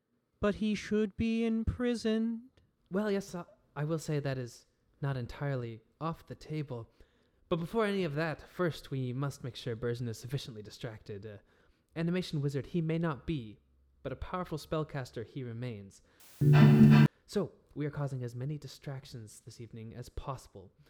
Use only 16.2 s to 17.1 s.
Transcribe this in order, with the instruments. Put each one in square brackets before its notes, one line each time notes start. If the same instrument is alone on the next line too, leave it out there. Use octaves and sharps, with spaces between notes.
[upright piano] B2 [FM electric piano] D3
[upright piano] A3
[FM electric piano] D3 [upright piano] A3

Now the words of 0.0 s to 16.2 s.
but he should be imprisoned. Well, yes, I, I will say that is not entirely off the table. But before any of that, first we must make sure Burzin is sufficiently distracted. Uh, animation wizard he may not be, but a powerful spellcaster he remains.